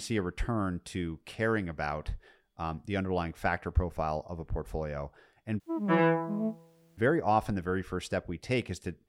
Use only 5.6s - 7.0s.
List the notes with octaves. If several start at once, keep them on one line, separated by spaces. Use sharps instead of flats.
E4
G#3
E3 F#3
E3
G#3
A3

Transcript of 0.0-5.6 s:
see a return to caring about um, the underlying factor profile of a portfolio. And